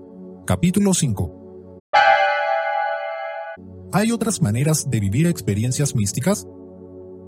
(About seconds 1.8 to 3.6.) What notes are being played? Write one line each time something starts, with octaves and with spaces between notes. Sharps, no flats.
D5 E5 G5 G#5 F#6 C7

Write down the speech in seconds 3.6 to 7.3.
¿Hay otras maneras de vivir experiencias místicas?